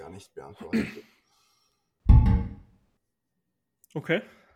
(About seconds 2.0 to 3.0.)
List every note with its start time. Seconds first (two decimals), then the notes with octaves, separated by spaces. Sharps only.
2.09 B2
2.26 F#2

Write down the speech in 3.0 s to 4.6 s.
Okay.